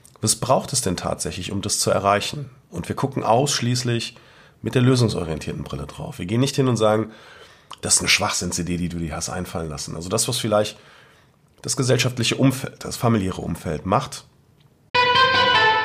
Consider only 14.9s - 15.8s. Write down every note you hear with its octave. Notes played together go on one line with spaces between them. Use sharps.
B4
C5
B4
A4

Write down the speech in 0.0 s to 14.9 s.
was braucht es denn tatsächlich, um das zu erreichen? Und wir gucken ausschließlich mit der lösungsorientierten Brille drauf. Wir gehen nicht hin und sagen, das ist eine Schwachsinnsidee, die du dir hast einfallen lassen. Also das, was vielleicht das gesellschaftliche Umfeld, das familiäre Umfeld macht,